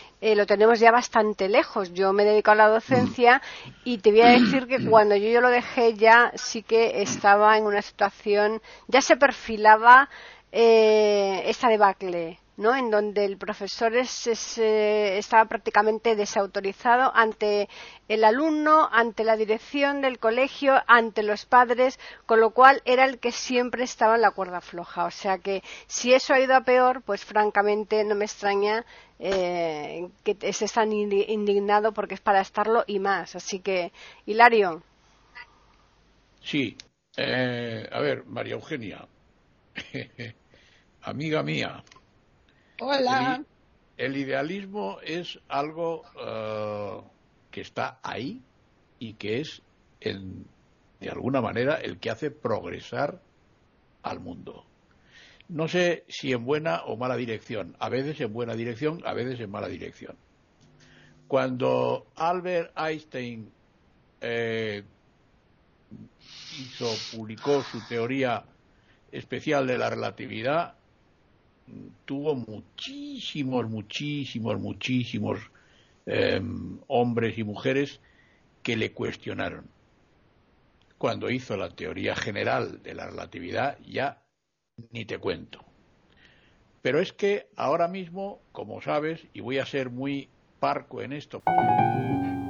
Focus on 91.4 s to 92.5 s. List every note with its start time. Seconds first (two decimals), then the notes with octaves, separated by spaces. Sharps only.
91.46 F3 F#5
91.58 A#2 F#5
91.68 G#5
91.78 A#2 G5
91.94 C2
92.10 F#2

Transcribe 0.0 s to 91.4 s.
eh, lo tenemos ya bastante lejos. Yo me dedico a la docencia y te voy a decir que cuando yo, yo lo dejé ya sí que estaba en una situación, ya se perfilaba esta debacle ¿no? En donde el profesor estaba prácticamente desautorizado ante el alumno, ante la dirección del colegio, ante los padres, con lo cual era el que siempre estaba en la cuerda floja. O sea que si eso ha ido a peor, pues francamente no me extraña eh, que estés tan indignado porque es para estarlo y más. Así que, Hilario. Sí. Eh, a ver, María Eugenia. Amiga mía. Hola. El, idealismo es algo eh, que está ahí y que es, de alguna manera, el que hace progresar al mundo. No sé si en buena o mala dirección. A veces en buena dirección, a veces en mala dirección. Cuando Albert Einstein eh, hizo, publicó su teoría especial de la relatividad, tuvo muchísimos, muchísimos, muchísimos em, hombres y mujeres que le cuestionaron. Cuando hizo la teoría general de la relatividad, ya ni te cuento. Pero es que ahora mismo, como sabes, y voy a ser muy parco en esto